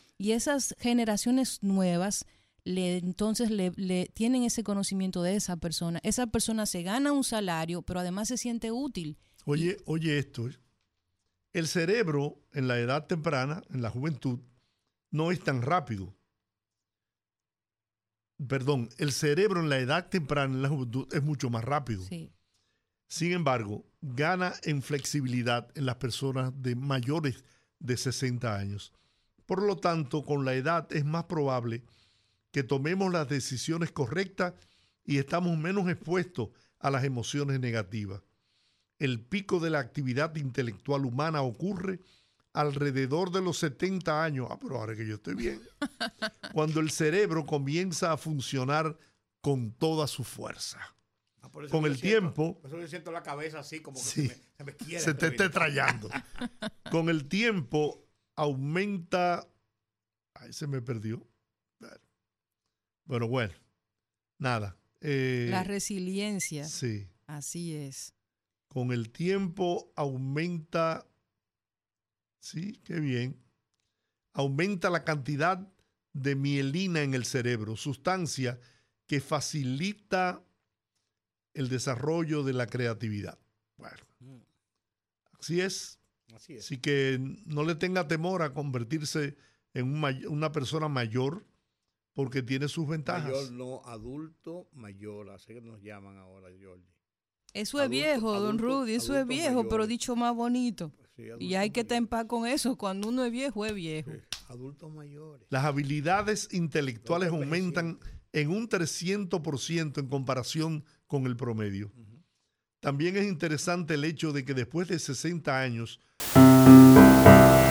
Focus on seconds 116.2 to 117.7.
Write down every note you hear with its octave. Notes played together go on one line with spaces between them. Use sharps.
C3
C3
C2
C2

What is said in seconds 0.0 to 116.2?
Y esas generaciones nuevas le, entonces le, le, tienen ese conocimiento de esa persona. Esa persona se gana un salario, pero además se siente útil. Oye, oye esto. El cerebro en la edad temprana, en la juventud, no es tan rápido. perdón, el cerebro en la edad temprana, en la juventud, es mucho más rápido. Sí. Sin embargo, gana en flexibilidad en las personas de mayores de 60 años. Por lo tanto, con la edad es más probable que tomemos las decisiones correctas y estamos menos expuestos a las emociones negativas. El pico de la actividad intelectual humana ocurre alrededor de los 70 años. Ah, pero ahora que yo estoy bien. Cuando el cerebro comienza a funcionar con toda su fuerza. Ah, por eso Con el siento- tiempo- Por eso yo siento la cabeza así como que Sí. se, me, se me quiere. se te esté trayando. Con el tiempo aumenta. Ay, se me perdió. Pero bueno, nada. Eh, La resiliencia, sí. así es. Con el tiempo aumenta. Sí, qué bien. Aumenta la cantidad de mielina en el cerebro, sustancia que facilita el desarrollo de la creatividad. Bueno, Mm, así es. Así es. Así que no le tenga temor a convertirse en un una persona mayor porque tiene sus ventajas. Mayor, no, adulto mayor, así que nos llaman ahora, Jordi. Eso es Adulto- viejo, don Rudy, eso es viejo, pero dicho más bonito. Sí, Y hay que estar en mayores. paz con eso. Cuando uno es viejo, es viejo. Sí, Adultos mayores. Las habilidades intelectuales aumentan en un 300% en comparación con el promedio. También es interesante el hecho de que después de 60 años,